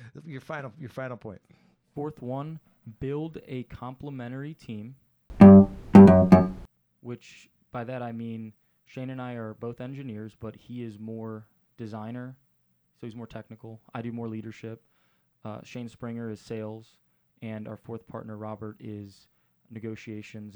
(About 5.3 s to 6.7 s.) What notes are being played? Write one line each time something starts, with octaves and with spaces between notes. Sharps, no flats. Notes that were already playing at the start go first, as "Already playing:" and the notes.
G2
G2
F#2
F#2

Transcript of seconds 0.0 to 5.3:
your final your final point Fourth one, build a complementary team,